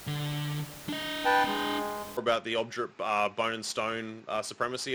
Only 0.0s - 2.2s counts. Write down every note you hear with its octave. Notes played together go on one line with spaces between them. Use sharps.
D3
D4 D#5
B4 G5 A5
G#3